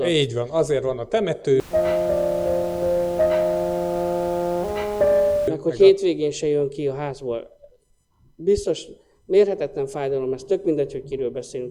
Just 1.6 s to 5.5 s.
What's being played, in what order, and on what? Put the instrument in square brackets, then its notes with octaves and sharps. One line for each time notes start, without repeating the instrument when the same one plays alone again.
[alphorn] F3 [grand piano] D#5
[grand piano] D5
C5
C5
D#5
[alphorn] G#3
[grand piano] D5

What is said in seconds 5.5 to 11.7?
Meg hogy meg a- hétvégén se jön ki a házból. Biztos mérhetetlen fájdalom, ez tök mindegy, hogy kiről beszélünk.